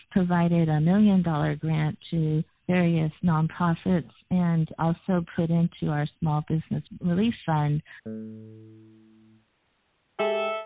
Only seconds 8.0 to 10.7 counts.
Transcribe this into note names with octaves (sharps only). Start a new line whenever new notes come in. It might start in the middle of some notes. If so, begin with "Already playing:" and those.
A2
G#3 G4 A4 E5